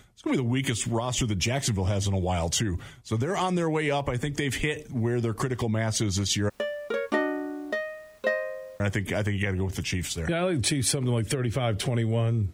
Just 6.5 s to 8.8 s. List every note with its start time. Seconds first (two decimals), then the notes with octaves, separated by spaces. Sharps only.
6.60 D5
6.90 A#4 C#5
7.12 D4 F#4 D#5
7.72 D#5
8.24 C5 D#5